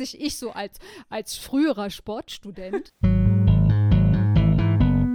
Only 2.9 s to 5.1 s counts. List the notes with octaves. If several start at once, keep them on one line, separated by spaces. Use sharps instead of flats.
G#1 F#3
G#2
G#1
G#2
G#1 F#3
G#2
G#1 E3
G#2 E3
F#1 B3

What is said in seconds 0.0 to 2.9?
sich, ich so als, als früherer Sportstudent,